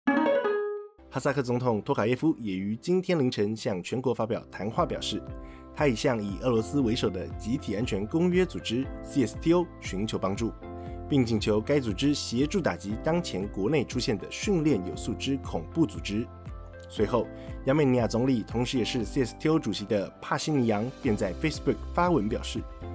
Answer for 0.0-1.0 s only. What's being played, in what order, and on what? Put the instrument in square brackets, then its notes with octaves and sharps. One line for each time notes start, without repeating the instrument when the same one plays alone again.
[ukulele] C#4
D#4
C#5
B4
G#4